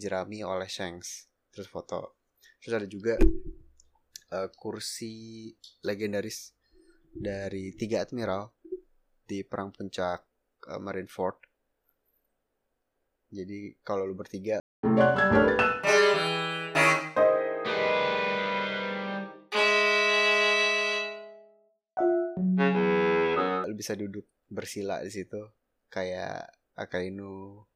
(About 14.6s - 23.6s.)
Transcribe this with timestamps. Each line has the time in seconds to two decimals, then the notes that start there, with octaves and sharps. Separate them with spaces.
14.83 A2 C3
14.97 C#5 D5 F#5 C6 F#6
15.14 G3 E6 G#6
15.30 A1 D4 G4 A4 C#5 F6
15.44 B4 A6
15.59 E6 F#6 D#7 E7
15.83 G3 G#3
16.13 E3
16.75 D#3 C#4 E4
17.16 D#3 E4 G#4 C5 D#5
17.66 G3 G4 G#4 B4 A5
19.52 G#3 E5
21.97 F4 E5 F#5
22.37 F#3
22.59 C#3
22.74 E2
23.37 F#2 D#6 E6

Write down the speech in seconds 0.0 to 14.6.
jerami oleh Shanks. Terus foto. Terus ada juga uh, kursi legendaris dari tiga admiral di perang puncak uh, Marineford. Jadi kalau lu bertiga